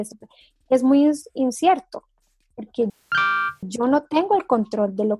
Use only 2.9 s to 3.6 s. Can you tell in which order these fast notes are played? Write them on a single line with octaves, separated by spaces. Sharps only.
F6 G6 D6